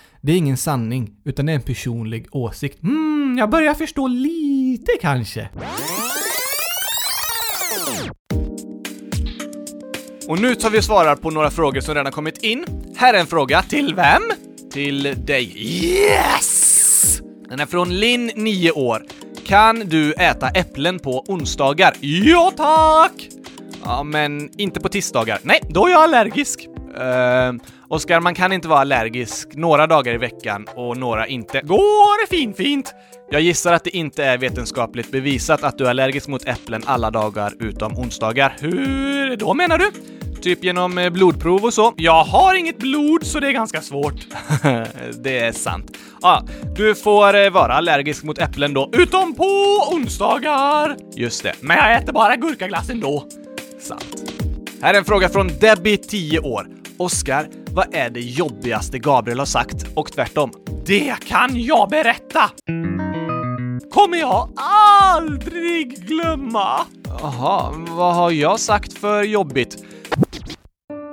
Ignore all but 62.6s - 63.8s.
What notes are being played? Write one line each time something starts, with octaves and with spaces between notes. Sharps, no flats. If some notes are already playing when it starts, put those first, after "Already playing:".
E3
F#2
D#4
E3
B2 D#5
B2
B2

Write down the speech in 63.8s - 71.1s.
Kommer jag aldrig glömma! Jaha, vad har jag sagt för jobbigt?